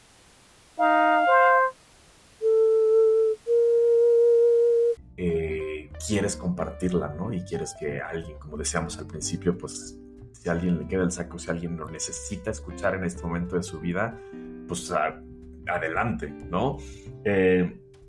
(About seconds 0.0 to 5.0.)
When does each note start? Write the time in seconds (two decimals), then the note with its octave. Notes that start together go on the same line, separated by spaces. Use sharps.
0.79 D#4 F5
1.27 C5
2.42 A4
3.47 A#4